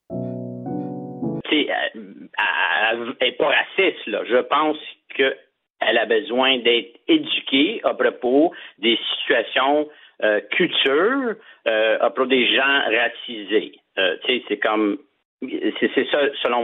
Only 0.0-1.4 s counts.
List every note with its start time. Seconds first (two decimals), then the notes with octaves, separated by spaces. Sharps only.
0.10 B2 F#3 C#4 E5
0.66 C#3 F#3 B3 D4 F#5
1.22 C#3 E3 A3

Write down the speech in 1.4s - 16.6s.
elle n'est pas raciste. Là. Je pense qu'elle a besoin d'être éduquée à propos des situations euh, culture, euh, à propos des gens racisés. Euh, c'est comme c'est ça selon